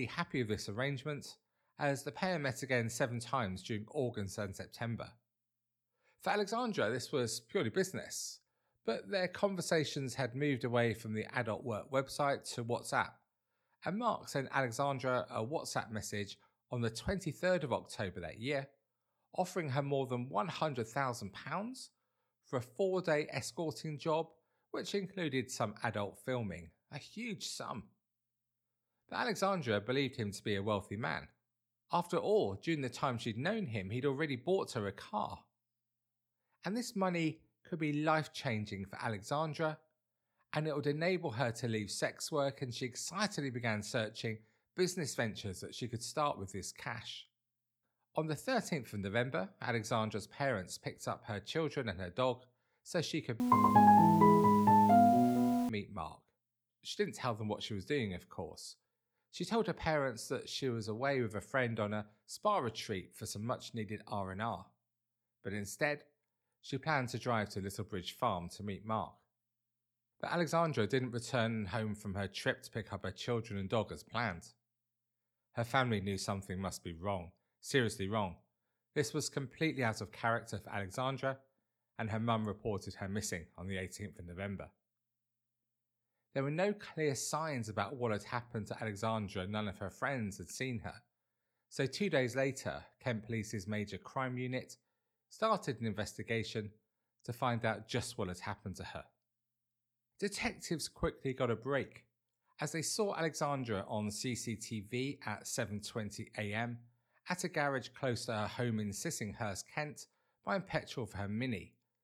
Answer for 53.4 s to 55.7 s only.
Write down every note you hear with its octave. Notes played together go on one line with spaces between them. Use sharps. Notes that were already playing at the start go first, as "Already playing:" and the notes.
Already playing: B3
G#2 C6
C6
G#2 G#5
G#5
E3 A5
G#3 B5
G#2 B5
G#2 A5
B3 F5
B2
B3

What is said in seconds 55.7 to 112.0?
meet Mark. She didn't tell them what she was doing, of course. She told her parents that she was away with a friend on a spa retreat for some much needed R&R. But instead, she planned to drive to Little Bridge Farm to meet Mark. But Alexandra didn't return home from her trip to pick up her children and dog as planned. Her family knew something must be wrong, seriously wrong. This was completely out of character for Alexandra, and her mum reported her missing on the 18th of November. There were no clear signs about what had happened to Alexandra, none of her friends had seen her. So, two days later, Kent Police's major crime unit started an investigation to find out just what had happened to her. Detectives quickly got a break as they saw Alexandra on CCTV at 7:20 a.m. at a garage close to her home in Sissinghurst, Kent, buying petrol for her Mini.